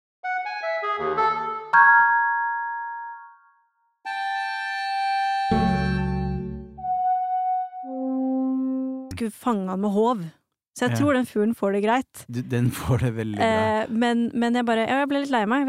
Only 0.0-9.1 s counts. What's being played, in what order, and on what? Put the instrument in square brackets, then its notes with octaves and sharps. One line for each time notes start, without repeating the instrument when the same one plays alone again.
[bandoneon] F#5
G#5
E5
G#4
D#2
A4
[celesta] A#5 C#6 F6 G6 G#6
[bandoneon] G5 A5
[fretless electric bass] C#2 F#3 A3
[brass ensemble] F#5
C4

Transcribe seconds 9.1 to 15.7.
skulle fange han med håv. Så jeg Ja. tror den fuglen får det greit. Du, den får det veldig bra. Eh, men, men jeg bare Jeg ble litt lei meg.